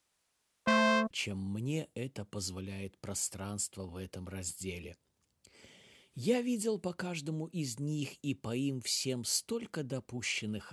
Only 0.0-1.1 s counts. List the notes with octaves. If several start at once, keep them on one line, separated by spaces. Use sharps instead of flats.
A3 C5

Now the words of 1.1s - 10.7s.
чем мне это позволяет пространство в этом разделе. Я видел по каждому из них и по им всем столько допущенных